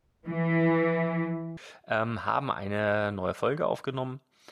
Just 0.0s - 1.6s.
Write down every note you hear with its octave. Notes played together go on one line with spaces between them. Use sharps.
E3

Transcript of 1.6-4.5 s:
ähm, haben eine neue Folge aufgenommen